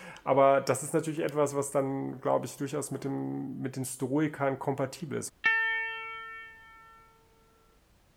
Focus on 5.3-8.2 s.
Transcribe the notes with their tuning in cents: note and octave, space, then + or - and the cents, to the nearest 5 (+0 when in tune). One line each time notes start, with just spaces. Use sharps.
A4 +35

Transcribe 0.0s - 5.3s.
Aber das ist natürlich etwas, was dann, glaube ich, durchaus mit, dem, mit den Stoikern kompatibel ist.